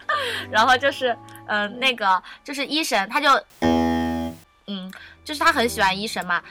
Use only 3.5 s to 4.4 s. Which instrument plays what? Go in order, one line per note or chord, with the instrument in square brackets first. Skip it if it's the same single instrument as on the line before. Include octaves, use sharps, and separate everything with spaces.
[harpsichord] E2